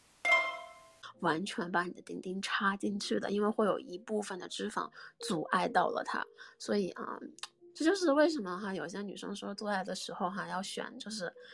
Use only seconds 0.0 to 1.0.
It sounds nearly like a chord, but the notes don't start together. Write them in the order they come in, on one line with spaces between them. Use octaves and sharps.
F5 E5 C6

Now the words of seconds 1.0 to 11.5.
完全把你的钉钉插进去的，因为会有一部分的脂肪阻碍到了它，所以啊，这就是为什么哈，有些女生说做爱的时候哈要选，就是